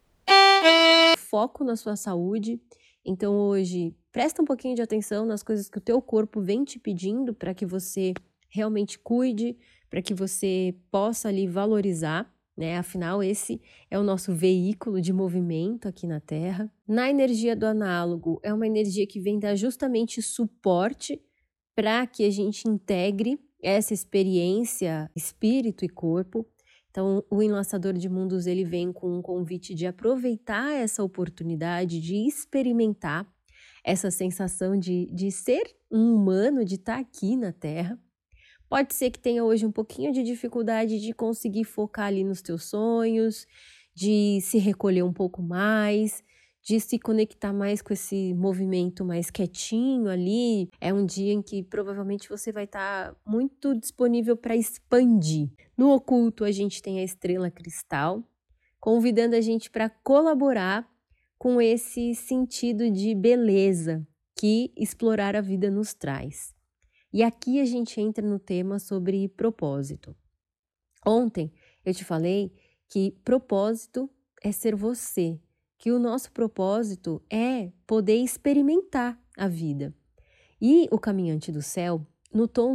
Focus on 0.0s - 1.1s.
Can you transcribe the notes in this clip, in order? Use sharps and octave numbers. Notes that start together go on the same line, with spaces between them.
G4
E4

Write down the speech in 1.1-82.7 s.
foco na sua saúde. Então, hoje, presta um pouquinho de atenção nas coisas que o teu corpo vem te pedindo para que você realmente cuide, para que você possa ali valorizar, né? Afinal, esse é o nosso veículo de movimento aqui na Terra. Na energia do análogo, é uma energia que vem dar justamente suporte para que a gente integre essa experiência espírito e corpo então, o Enlaçador de Mundos ele vem com um convite de aproveitar essa oportunidade de experimentar essa sensação de, de ser um humano, de estar aqui na Terra. Pode ser que tenha hoje um pouquinho de dificuldade de conseguir focar ali nos teus sonhos, de se recolher um pouco mais, de se conectar mais com esse movimento mais quietinho ali. É um dia em que provavelmente você vai estar tá muito disponível para expandir. No oculto, a gente tem a estrela cristal, convidando a gente para colaborar com esse sentido de beleza que explorar a vida nos traz. E aqui a gente entra no tema sobre propósito. Ontem eu te falei que propósito é ser você, que o nosso propósito é poder experimentar a vida. E o caminhante do céu, no tom